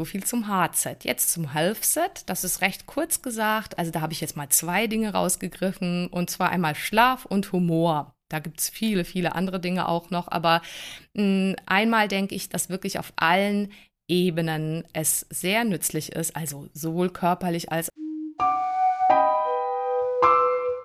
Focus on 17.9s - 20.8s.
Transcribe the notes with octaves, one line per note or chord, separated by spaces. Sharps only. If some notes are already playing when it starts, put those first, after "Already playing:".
D#4
F#5 D6
D#5 G5 B5
B4
C6 D6 E6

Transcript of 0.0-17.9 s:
viel zum Hardset. Jetzt zum Health-Set. Das ist recht kurz gesagt. Also da habe ich jetzt mal zwei Dinge rausgegriffen. Und zwar einmal Schlaf und Humor. Da gibt es viele, viele andere Dinge auch noch. Aber mh, hm, einmal denke ich, dass wirklich auf allen Ebenen es sehr nützlich ist, also sowohl körperlich als